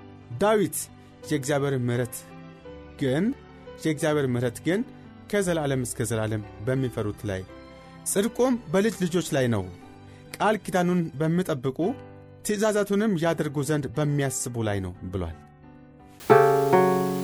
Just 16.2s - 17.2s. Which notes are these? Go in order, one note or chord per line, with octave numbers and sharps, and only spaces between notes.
C#3 G4 A4
F#3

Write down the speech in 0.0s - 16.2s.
ዳዊት የእግዚአብሔር ምሕረት ግን የእግዚአብሔር ምሕረት ግን ከዘላለም እስከ ዘላለም በሚፈሩት ላይ ጽድቁም በልጅ ልጆች ላይ ነው። ቃል ኪዳኑን በሚጠብቁ ትእዛዛቱንም ያደርጉ ዘንድ በሚያስቡ ላይ ነው ብሏል